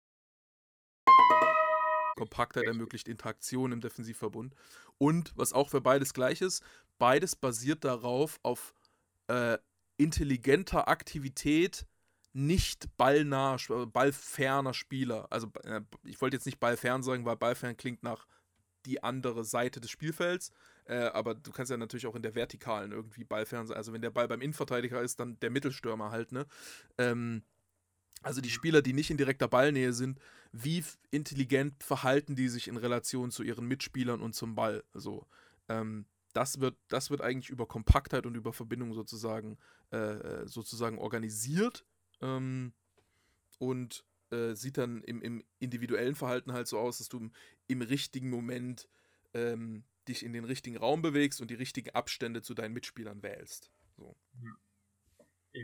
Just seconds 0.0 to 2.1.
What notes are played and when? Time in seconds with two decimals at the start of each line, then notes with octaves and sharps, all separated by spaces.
1.07 C6
1.19 B5
1.30 D#5
1.42 D#5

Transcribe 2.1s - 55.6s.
Kompaktheit richtig. ermöglicht Interaktion im Defensivverbund. Und was auch für beides gleich ist, beides basiert darauf auf äh, intelligenter Aktivität nicht ballnah, ballferner Spieler. Also äh, ich wollte jetzt nicht ballfern sagen, weil ballfern klingt nach die andere Seite des Spielfelds. Äh, aber du kannst ja natürlich auch in der Vertikalen irgendwie ballfern sein. Also wenn der Ball beim Innenverteidiger ist, dann der Mittelstürmer halt, ne? Ähm, also die Spieler, die nicht in direkter Ballnähe sind, wie intelligent verhalten die sich in Relation zu ihren Mitspielern und zum Ball? So. Ähm, das wird, das wird eigentlich über Kompaktheit und über Verbindung sozusagen, äh, äh sozusagen organisiert. Ähm, und äh, sieht dann im, im, individuellen Verhalten halt so aus, dass du im, im richtigen Moment ähm, dich in den richtigen Raum bewegst und die richtigen Abstände zu deinen Mitspielern wählst. So. Ich